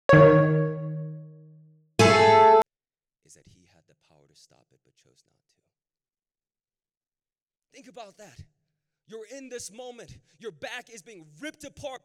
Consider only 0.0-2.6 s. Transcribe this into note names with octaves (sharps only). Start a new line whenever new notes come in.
D#3 C#5
A3 G#4 A4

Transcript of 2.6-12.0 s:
is that he had the power to stop it but chose not to. Think about that. You're in this moment. Your back is being ripped apart